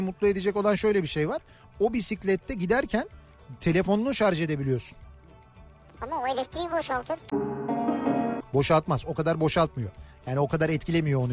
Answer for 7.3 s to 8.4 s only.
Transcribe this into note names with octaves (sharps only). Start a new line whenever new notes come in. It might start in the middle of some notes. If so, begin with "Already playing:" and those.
D#2 C#3 G#3
A#3 C#4
C4 D#4
C2 C3 G3 A#3 C#4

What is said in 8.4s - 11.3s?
Boşaltmaz. O kadar boşaltmıyor. Yani o kadar etkilemiyor onu